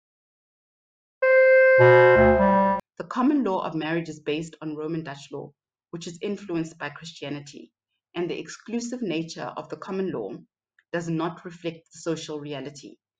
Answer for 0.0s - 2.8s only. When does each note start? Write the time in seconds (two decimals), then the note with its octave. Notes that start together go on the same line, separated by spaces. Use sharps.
1.23 C5
1.80 B2
2.17 D2
2.39 G3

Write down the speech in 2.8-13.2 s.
the common law of marriage is based on Roman Dutch law, which is influenced by Christianity, and the exclusive nature of the common law does not reflect the social reality,